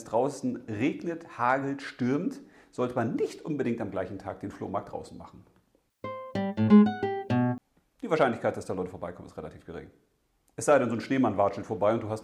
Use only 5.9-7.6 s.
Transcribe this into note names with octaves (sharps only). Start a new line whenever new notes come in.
C5
G3
A2
G#3
F#5
G4
B2